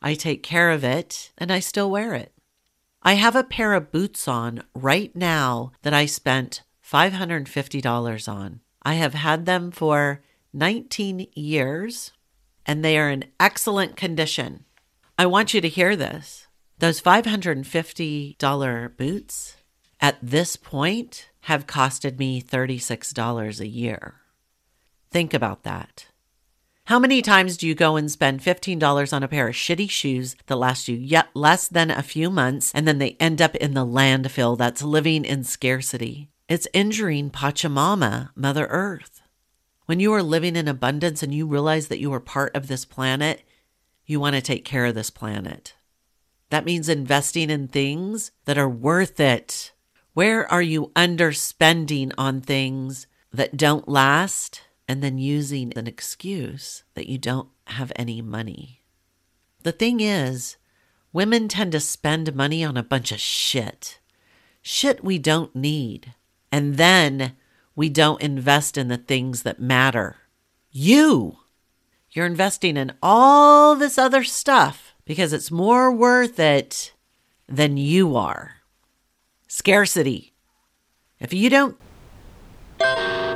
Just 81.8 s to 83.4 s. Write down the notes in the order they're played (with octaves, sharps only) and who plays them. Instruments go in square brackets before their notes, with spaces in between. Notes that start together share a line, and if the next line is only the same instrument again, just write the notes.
[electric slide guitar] G4 C5 [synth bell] E5 G6
[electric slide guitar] F#4 G4 A#4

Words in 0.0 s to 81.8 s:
I take care of it and I still wear it. I have a pair of boots on right now that I spent $550 on. I have had them for 19 years and they are in excellent condition. I want you to hear this. Those $550 boots at this point have costed me $36 a year. Think about that. How many times do you go and spend $15 on a pair of shitty shoes that last you yet less than a few months and then they end up in the landfill that's living in scarcity? It's injuring Pachamama, Mother Earth. When you are living in abundance and you realize that you are part of this planet, you want to take care of this planet. That means investing in things that are worth it. Where are you underspending on things that don't last and then using an excuse that you don't have any money? The thing is, women tend to spend money on a bunch of shit. Shit we don't need. And then we don't invest in the things that matter. You! You're investing in all this other stuff because it's more worth it than you are. Scarcity. If you don't